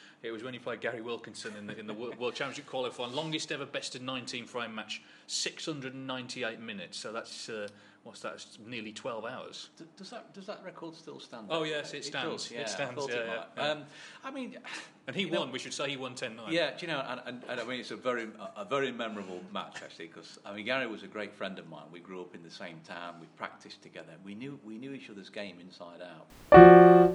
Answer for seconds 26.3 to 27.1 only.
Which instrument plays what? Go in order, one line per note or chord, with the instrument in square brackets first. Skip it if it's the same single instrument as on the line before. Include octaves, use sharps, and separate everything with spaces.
[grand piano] F3 F#4 D5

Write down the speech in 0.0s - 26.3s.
It was when you played Gary Wilkinson in the, in the World World Championship qualifying, longest ever best of 19 frame match, 698 minutes. So that's uh, what's that? It's nearly 12 hours. D- Does that does that record still stand? Oh, yes, it stands. does, It yeah, I stands, thought yeah, might. yeah. Um, I mean, And he you know- won. we should say he won 10-9. Yeah, do you know, and, and, and I mean, it's a very, a, a very memorable match actually, because I mean, Gary was a great friend of mine. We grew up in the same town. We practiced together. We knew, we knew each other's game inside out.